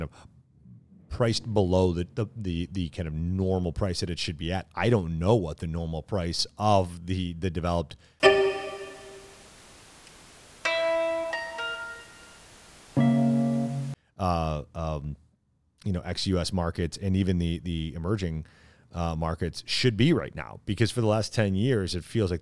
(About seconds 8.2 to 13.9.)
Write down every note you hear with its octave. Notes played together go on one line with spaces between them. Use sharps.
C#4 D#4 G4 D5 D#5
E4
A#5
A#4
C#3 A#3 E5